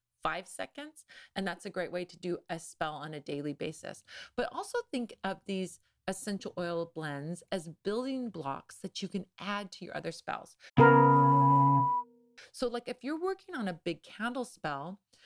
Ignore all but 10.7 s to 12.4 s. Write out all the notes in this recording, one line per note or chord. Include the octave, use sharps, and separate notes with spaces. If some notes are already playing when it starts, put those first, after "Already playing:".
C#3 B3 A#4 B5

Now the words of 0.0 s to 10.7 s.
five seconds. And that's a great way to do a spell on a daily basis. But also think of these essential oil blends as building blocks that you can add to your other spells.